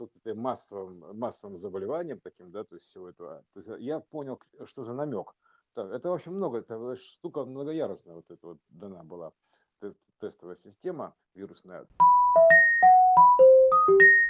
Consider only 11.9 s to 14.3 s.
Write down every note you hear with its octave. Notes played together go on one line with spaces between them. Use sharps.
B5
E5
A#6
F#5
B5
C5
D#6
G4
A#6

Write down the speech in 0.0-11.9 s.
вот этим массовым, массовым заболеванием таким, да, то есть всего этого, то есть я понял, что за намек– так, это вообще много, это штука многоярусная вот эта вот дана была тестовая система вирусная,